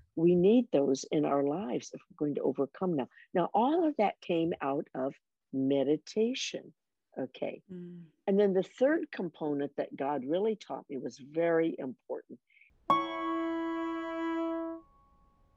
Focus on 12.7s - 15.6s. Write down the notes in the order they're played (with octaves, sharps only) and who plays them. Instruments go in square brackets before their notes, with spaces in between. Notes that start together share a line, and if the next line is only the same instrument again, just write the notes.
[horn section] E4 [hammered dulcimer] C#6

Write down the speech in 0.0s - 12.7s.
we need those in our lives if we're going to overcome now. Now, all of that came out of meditation. Okay. Mm. And then the third component that God really taught me was very important.